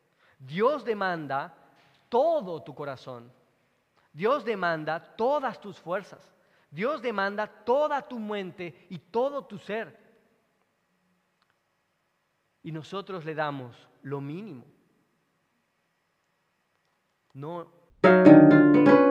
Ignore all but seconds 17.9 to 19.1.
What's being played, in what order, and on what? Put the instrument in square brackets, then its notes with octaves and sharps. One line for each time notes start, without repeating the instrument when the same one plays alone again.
[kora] F#3 D#4 E5 F5
D3 D#3
F4
B3
C#4 B4